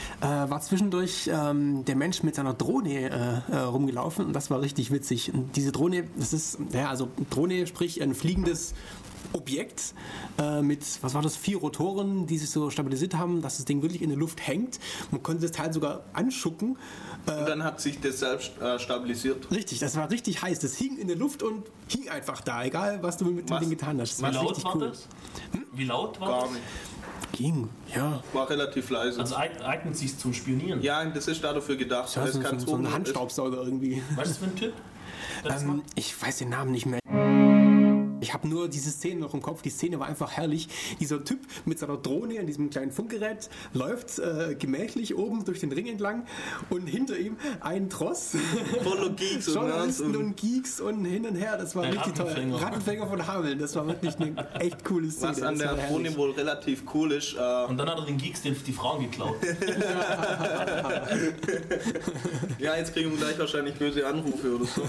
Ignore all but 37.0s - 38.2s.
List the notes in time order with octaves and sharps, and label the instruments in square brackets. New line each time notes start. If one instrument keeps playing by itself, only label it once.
[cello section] C#3 G#3 C#4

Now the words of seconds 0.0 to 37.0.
äh, war zwischendurch ähm, der Mensch mit seiner Drohne äh, äh, rumgelaufen und das war richtig witzig. Und diese Drohne, das ist, ja, also Drohne, sprich ein fliegendes Objekt äh, mit, was war das, vier Rotoren, die sich so stabilisiert haben, dass das Ding wirklich in der Luft hängt. Man konnte das Teil sogar anschucken. Äh, dann hat sich das selbst äh, stabilisiert. richtig, das war richtig heiß. Das hing in der Luft und hing einfach da, egal was du mit dem Was? Ding getan hast. Das Wie war laut richtig war cool. das? Wie laut war Gar das? nicht. Ging, ja. War relativ leise. Also eig- eignet sich zum Spionieren. ja, das ist dafür gedacht. Ja, es so, kann so, so ein Handstaubsauger irgendwie. Was ist das für ein Typ? Ähm, ich weiß den Namen nicht mehr.